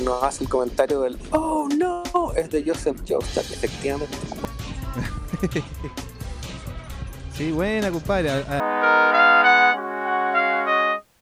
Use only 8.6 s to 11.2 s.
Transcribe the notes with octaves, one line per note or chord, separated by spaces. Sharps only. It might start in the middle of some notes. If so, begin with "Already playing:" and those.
Already playing: G#3 B3 D#4
A#4
F5
F#5
G#3 C#4 F#4
F#5
F5
D#5